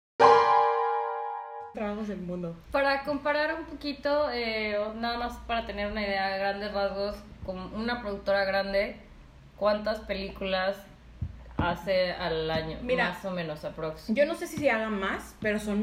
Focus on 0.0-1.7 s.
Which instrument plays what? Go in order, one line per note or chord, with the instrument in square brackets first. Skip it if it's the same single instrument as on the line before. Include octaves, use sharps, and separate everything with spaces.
[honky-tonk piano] A#4 D5 G5 G#5 B5 C6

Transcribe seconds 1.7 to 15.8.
trabajos del mundo. Para comparar un poquito, eh, nada más para tener una idea a grandes rasgos, con una productora grande, ¿cuántas películas hace al año? Mira, más o menos, aprox. Yo no sé si se hagan más, pero son